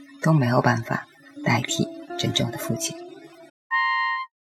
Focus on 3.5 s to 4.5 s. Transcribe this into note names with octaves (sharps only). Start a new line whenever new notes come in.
A#5 C6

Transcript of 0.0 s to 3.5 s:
都没有办法代替真正的父亲。